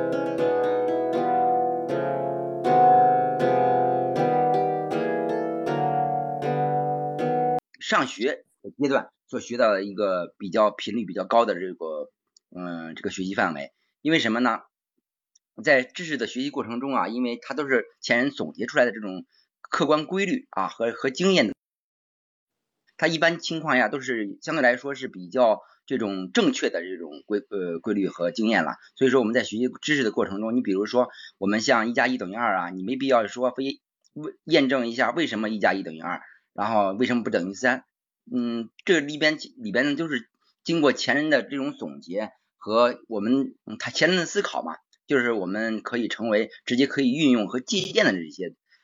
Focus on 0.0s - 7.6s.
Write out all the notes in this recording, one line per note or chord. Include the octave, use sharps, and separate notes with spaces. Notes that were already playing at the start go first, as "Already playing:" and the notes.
Already playing: C3 E3 G#3
C#4
C#4
B2 G#3 B3 D4
D#4
E4
E3 G3 B3 F4
C#3 F3 A3
C3 D#3 G#3 B3 F#4
C3 F3 G#3 B3
D#3 G3 B3 G4
G4
E3 G3 A#3 G#4
A4
D3 F#3 A#3 A#4
D3 G3 B3
D#3 F#3 B3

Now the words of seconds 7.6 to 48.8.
上学的阶段所学到的一个比较频率比较高的这个嗯这个学习范围。因为什么呢？在知识的学习过程中啊，因为它都是前人总结出来的这种客观规律啊和和经验的，它一般情况下都是相对来说是比较。这种正确的这种规呃规律和经验了，所以说我们在学习知识的过程中，你比如说我们像一加一等于二啊，你没必要说非为验证一下为什么一加一等于二，然后为什么不等于三，嗯，这里边里边呢就是经过前人的这种总结和我们他前人的思考嘛，就是我们可以成为直接可以运用和借鉴的这些